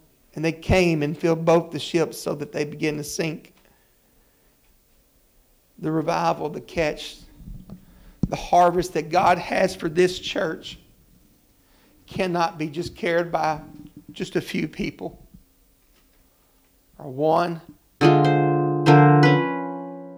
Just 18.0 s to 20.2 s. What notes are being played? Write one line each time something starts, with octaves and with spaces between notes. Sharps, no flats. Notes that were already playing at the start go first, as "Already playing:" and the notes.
D3 G#3 F4
C5
D3 F3 A#4 C5
C#4 B4